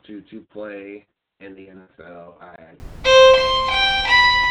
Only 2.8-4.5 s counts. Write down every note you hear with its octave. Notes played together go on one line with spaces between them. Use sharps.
C5
C6
G5
B5